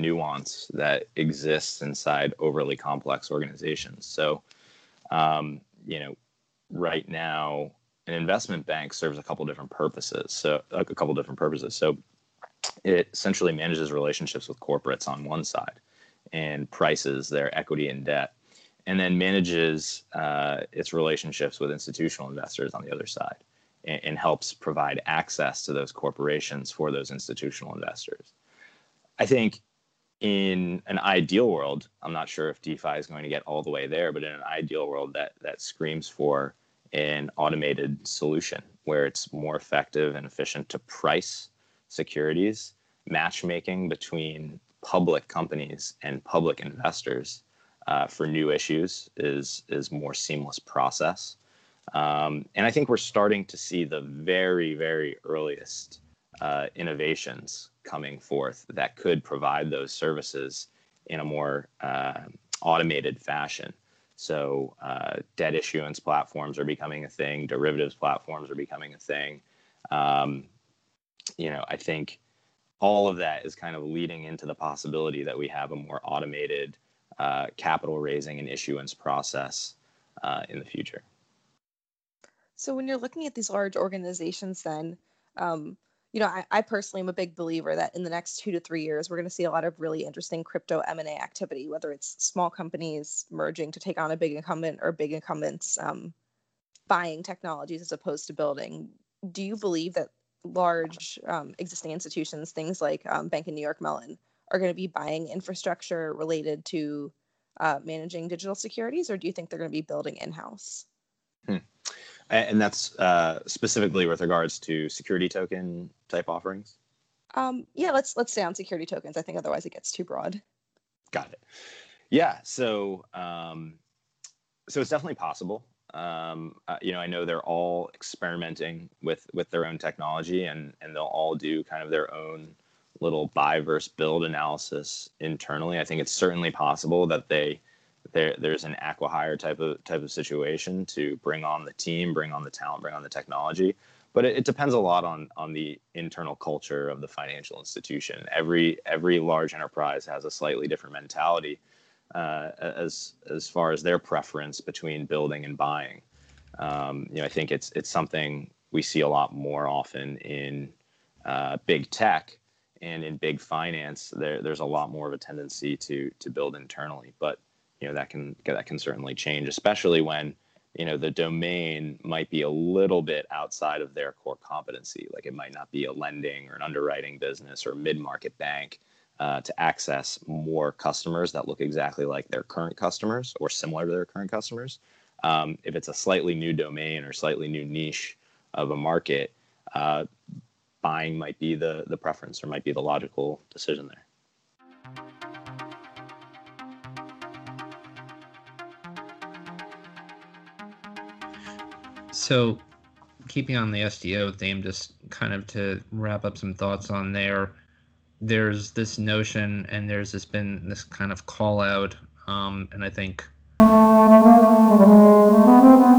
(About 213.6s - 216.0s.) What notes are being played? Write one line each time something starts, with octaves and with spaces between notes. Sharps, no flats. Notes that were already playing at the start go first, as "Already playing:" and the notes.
Already playing: A3
A3
A#3
A3
G#3
G3
G#3
A3
B3
C4
B3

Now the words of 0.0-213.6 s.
nuance that exists inside overly complex organizations. So, um, you know, right now, an investment bank serves a couple different purposes. So, a couple different purposes. So, it essentially manages relationships with corporates on one side and prices their equity and debt, and then manages uh, its relationships with institutional investors on the other side and, and, helps provide access to those corporations for those institutional investors. I think in an ideal world, I'm not sure if DeFi is going to get all the way there, but in an ideal world, that that screams for an automated solution where it's more effective and efficient to price securities, matchmaking between public companies and public investors uh, for new issues is is more seamless process. Um, and I think we're starting to see the very very earliest uh, innovations coming forth that could provide those services in a more uh, automated fashion. So, uh, debt issuance platforms are becoming a thing, derivatives platforms are becoming a thing. Um, you know, I think all of that is kind of leading into the possibility that we have a more automated uh, capital raising and issuance process uh, in the future. So, when you're looking at these large organizations, then, um, you know, I, I, personally am a big believer that in the next two to three years, we're going to see a lot of really interesting crypto M&A activity, whether it's small companies merging to take on a big incumbent or big incumbents um, buying technologies as opposed to building. Do you believe that large um, existing institutions, things like um, Bank of New York Mellon, are going to be buying infrastructure related to uh, managing digital securities, or do you think they're going to be building in house? Hmm. And that's uh, specifically with regards to security token type offerings. Um, yeah, let's let's stay on security tokens. I think otherwise it gets too broad. Got it. Yeah. So um, so it's definitely possible. Um, uh, you know, I know they're all experimenting with with their own technology, and and they'll all do kind of their own little buy versus build analysis internally. I think it's certainly possible that they there there's an acquihire type of type of situation to bring on the team, bring on the talent, bring on the technology. But it, it depends a lot on on the internal culture of the financial institution. Every every large enterprise has a slightly different mentality uh, as as far as their preference between building and buying. Um, you know, I think it's it's something we see a lot more often in uh, big tech and in big finance. There, there's a lot more of a tendency to to build internally, but you know that can that can certainly change, especially when you know the domain might be a little bit outside of their core competency. Like it might not be a lending or an underwriting business or mid market bank uh, to access more customers that look exactly like their current customers or similar to their current customers. Um, if it's a slightly new domain or slightly new niche of a market, uh, buying might be the, the preference or might be the logical decision there. So, keeping on the STO theme, just kind of to wrap up some thoughts on there there's this notion and there's this been this kind of call out um, and i think